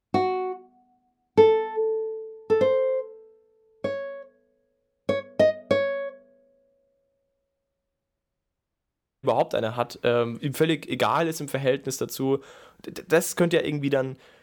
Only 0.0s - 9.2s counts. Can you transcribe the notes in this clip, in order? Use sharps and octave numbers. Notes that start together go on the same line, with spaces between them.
F#4
A4
A4
C5
C#5
C#5
D#5
C#5